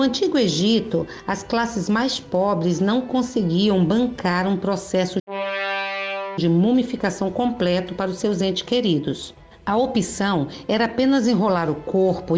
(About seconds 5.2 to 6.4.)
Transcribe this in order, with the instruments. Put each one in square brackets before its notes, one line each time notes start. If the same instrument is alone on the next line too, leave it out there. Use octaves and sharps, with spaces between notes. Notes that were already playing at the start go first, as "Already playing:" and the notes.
[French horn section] G3